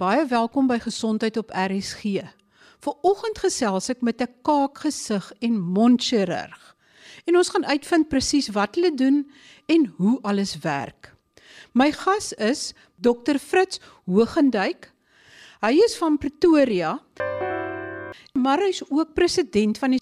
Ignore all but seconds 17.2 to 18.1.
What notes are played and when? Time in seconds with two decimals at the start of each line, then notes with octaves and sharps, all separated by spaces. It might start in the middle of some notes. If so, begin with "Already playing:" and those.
Already playing: G2 G3 C5 D5
17.41 F#4
17.50 E4